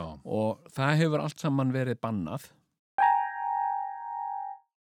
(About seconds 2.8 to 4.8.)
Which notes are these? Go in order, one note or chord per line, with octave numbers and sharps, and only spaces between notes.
G5 G#5 A#5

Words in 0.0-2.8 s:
og það hefur allt saman verið bannað.